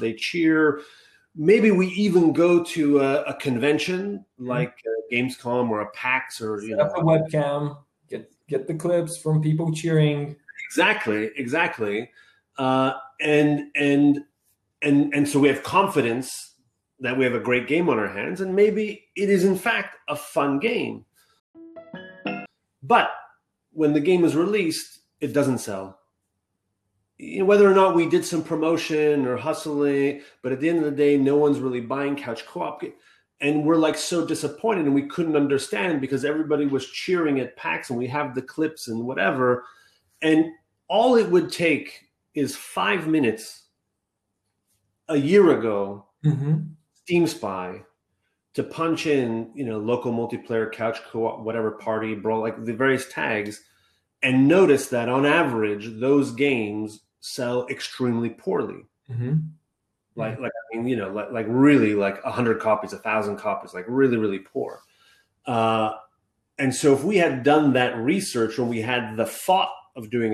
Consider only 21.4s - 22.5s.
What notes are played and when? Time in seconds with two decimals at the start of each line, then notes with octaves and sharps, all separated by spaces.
21.55 E4
21.76 E5
21.93 F#3 G#6 F#7
22.25 D#3 G3 B3 F5 D#7 E7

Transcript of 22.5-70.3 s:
But when the game is released, it doesn't sell. Whether or not we did some promotion or hustling, but at the end of the day, no one's really buying couch co-op. And we're like so disappointed, and we couldn't understand because everybody was cheering at PAX, and we have the clips and whatever. And all it would take is five minutes a year ago, mm-hmm. Steam Spy, to punch in, you know, local multiplayer, couch co-op, whatever party, brawl, like the various tags, and notice that on average, those games sell extremely poorly. Mm-hmm. Like, like I mean, you know, like, like really, like a hundred copies, a thousand copies, like really, really poor. Uh, and so, if we had done that research when we had the thought of doing